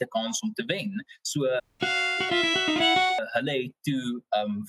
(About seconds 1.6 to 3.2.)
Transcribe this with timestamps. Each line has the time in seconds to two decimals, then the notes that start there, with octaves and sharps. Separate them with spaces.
1.82 F#4 F5
2.20 F#4
2.31 F4 E5
2.43 E4
2.56 F#4
2.68 D#4
2.76 F4
2.80 E4 F#5
2.96 F#4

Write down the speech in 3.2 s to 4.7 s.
hulle het toe um,